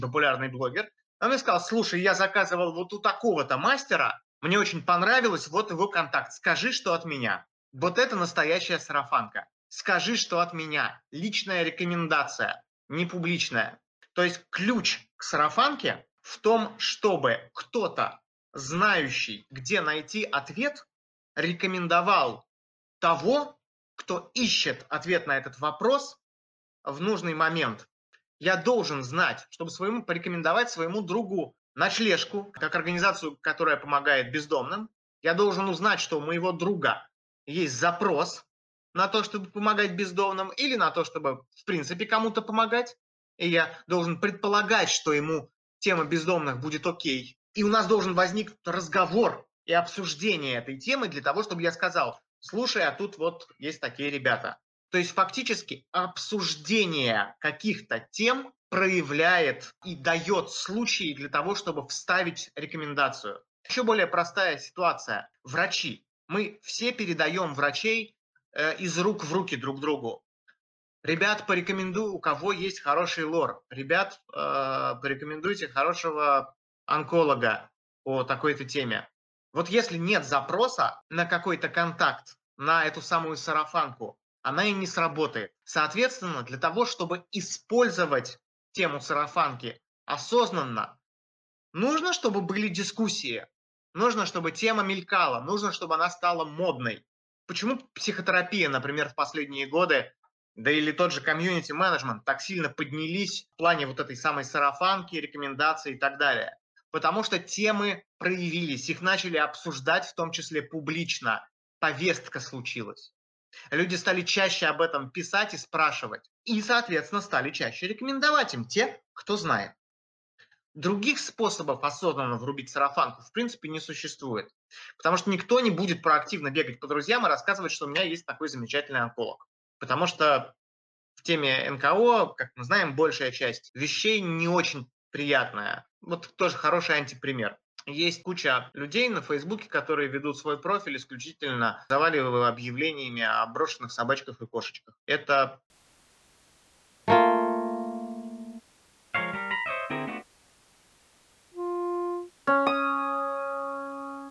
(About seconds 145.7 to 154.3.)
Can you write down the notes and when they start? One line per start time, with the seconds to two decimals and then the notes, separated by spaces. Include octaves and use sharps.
147.08 A3 A#3 F4
149.15 F3 G#3 A#4 C#5 F5
149.33 G3 A#4
149.51 A#5 B5
149.66 C5 C#5 D#5 E5
149.90 D3 C4 E4 G#4 A#4
150.07 A3 B3 D4 F4 F#4
151.54 F4
152.47 C#4
152.67 D#6